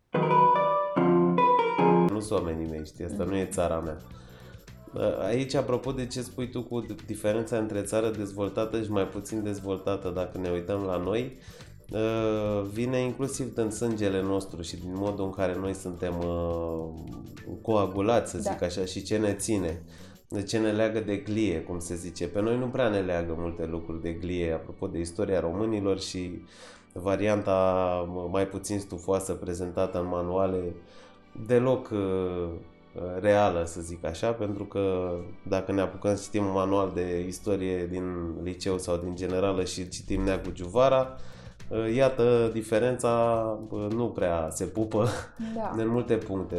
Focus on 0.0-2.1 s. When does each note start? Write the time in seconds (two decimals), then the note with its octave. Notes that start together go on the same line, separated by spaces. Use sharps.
0.14 F#2 D#3 F#3 B4
0.23 A#4
0.31 B4
0.56 D5
0.96 F2 D3 F3
1.38 B4
1.59 A#4
1.78 F2 D3 F3 G#4